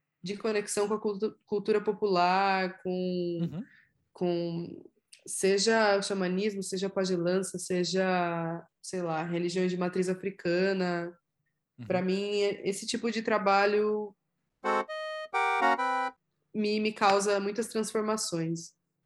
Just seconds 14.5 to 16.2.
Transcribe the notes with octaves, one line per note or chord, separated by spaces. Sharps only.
G#3 C4 F#4 A4 C5 F#5
D#5
G4 A#4 F#5 G5 D6
A#3 C#4 F#4 F5 F#5 A#5
C4 B4 G5 B5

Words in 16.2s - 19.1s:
me, me causa muitas transformações.